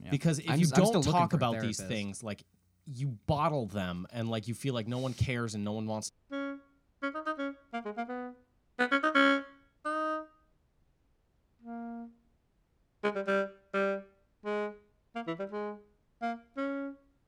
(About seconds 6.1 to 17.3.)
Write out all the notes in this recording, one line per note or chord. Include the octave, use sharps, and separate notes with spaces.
C#4
C#4
D#4
D#4
C#4
A#3
G#3
A#3
B3
B3
C#4
D#4
C#4
D#4
A#3
G#3
G3
G3
G3
G#3
A#3
E3
G3
G#3
A#3
C#4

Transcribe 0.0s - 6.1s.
Yeah. because if I'm you don't talk about these things like you bottle them and like you feel like no one cares and no one wants